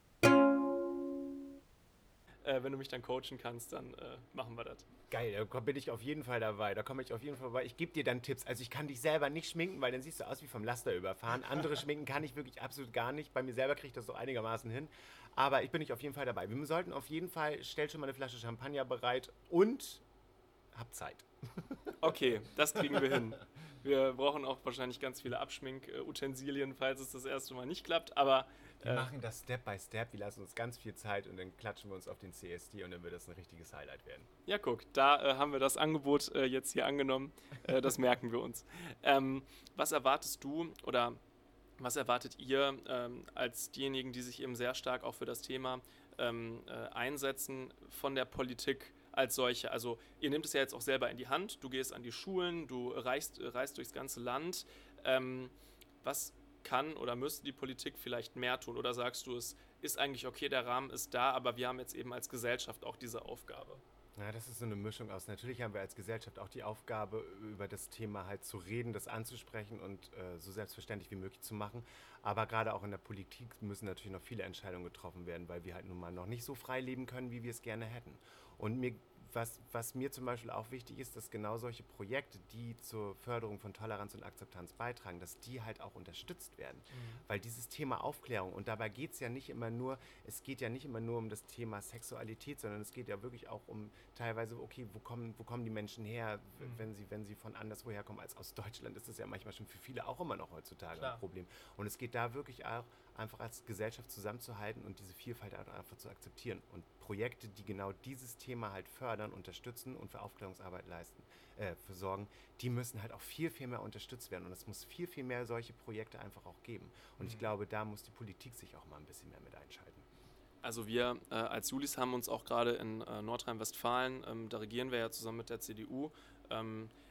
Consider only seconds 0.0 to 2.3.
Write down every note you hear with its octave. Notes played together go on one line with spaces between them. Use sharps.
C#4 F4